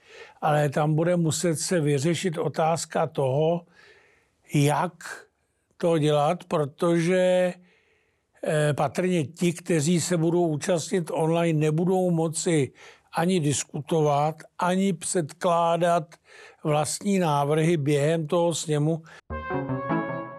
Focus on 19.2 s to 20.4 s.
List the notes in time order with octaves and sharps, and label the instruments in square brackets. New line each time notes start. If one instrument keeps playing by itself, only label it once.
[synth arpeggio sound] D#2 [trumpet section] C5
[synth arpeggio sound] C#3 F#3
[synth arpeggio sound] C3 [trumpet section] C#5
[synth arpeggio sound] E3 A3 C#4 E4
C3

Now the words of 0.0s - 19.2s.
Ale tam bude muset se vyřešit otázka toho, jak to dělat, protože patrně ti, kteří se budou účastnit online, nebudou moci ani diskutovat, ani předkládat vlastní návrhy během toho sněmu,